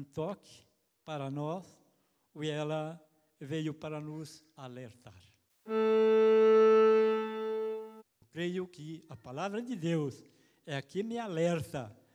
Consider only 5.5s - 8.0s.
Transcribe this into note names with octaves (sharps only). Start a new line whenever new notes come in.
A3 A4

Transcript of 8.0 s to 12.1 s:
creio que a palavra de Deus é a que me alerta